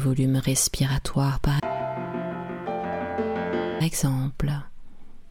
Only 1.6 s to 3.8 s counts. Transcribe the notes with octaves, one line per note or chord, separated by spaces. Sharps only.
C2 F5 A5
C2
F3
F3
C2
F3
A3 D5 G5
F2
D5 G5
F2
A3
F2
F3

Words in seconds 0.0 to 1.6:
volume respiratoire par